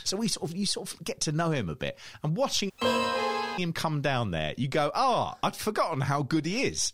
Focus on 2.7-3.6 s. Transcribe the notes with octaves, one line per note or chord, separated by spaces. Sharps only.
A#3 E4 C5 D#5 C6 E6 G7
G#4 A4 G#5